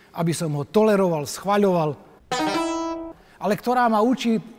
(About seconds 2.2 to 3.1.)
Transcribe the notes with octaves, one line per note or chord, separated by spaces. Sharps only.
B3
D#4
G3
E4